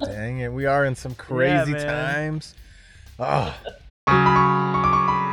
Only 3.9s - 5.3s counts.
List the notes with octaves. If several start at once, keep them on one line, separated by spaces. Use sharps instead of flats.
C#3 F#3 C#6
B5
C#6
C#6
D6
C#6
B5